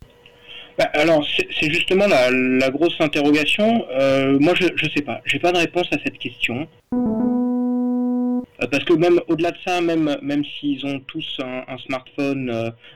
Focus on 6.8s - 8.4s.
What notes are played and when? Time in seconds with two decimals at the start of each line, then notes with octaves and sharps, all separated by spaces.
6.92 B3
7.06 A3
7.20 B3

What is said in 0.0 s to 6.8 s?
Bah, alors, c'est justement la, grosse interrogation. Euh, moi, je ne sais pas. J'ai pas de réponse à cette question.